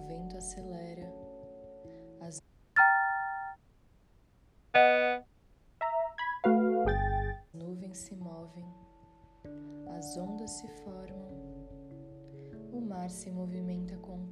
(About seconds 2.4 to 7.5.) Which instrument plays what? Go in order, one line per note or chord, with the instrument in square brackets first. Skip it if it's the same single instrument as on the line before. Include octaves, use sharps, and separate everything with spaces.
[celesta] G5 A#5 F6 A6
[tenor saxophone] B3 [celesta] D#5 F#5
[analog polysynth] E5 A#5
B5 G#6
A3 F#4 B4 F5
G1 G#4 G5 A6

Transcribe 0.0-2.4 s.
vento acelera as